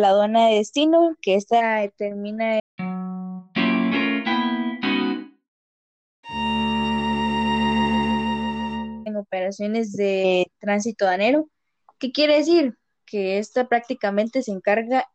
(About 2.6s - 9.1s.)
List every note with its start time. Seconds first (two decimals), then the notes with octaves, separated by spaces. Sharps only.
2.79 F#3
3.56 F#3 A#3 C#4 E4 F4 G4
3.91 A3 C#4 F4 A4 A#4
4.26 A#3 B3 E4 G5
4.83 G#3 B3 C#4 D#4 F#4
6.29 D2 A#5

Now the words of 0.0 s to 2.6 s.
la aduana de destino, que esta termina